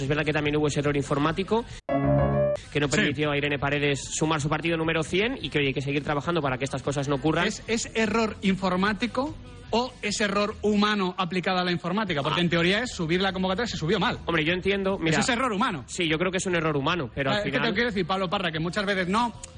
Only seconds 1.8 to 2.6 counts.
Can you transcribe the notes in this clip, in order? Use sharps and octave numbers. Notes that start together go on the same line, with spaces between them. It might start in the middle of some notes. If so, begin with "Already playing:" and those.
C#3 C#5 E5
C#2 D5
C#2 C#5
D5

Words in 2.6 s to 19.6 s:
que no Sí. permitió a Irene Paredes sumar su partido número 100 y que hoy hay que seguir trabajando para que estas cosas no ocurran. ¿Es, es error informático o es error humano aplicado a la informática? Porque Ah. en teoría es subir la convocatoria se subió mal. Hombre, yo entiendo. Mira, Eso es error humano. Sí, yo creo que es un error humano, pero Ah, al final. te quiero decir, Pablo Parra, que muchas veces no.